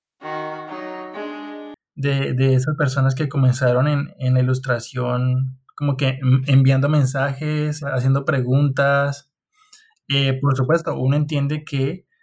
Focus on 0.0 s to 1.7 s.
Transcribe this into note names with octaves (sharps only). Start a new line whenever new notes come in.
D#3 F#4
F#3 D#4
G#3 D4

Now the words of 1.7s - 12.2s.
de, de esas personas que comenzaron en, en ilustración, como que enviando mensajes, haciendo preguntas. Eh, por supuesto, uno entiende que